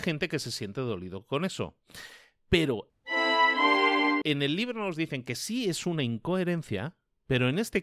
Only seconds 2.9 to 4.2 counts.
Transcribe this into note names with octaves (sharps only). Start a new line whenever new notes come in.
C4 E4 A4 B5
A#3 D4 G4 C6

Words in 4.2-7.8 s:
en el libro nos dicen que sí es una incoherencia, pero en este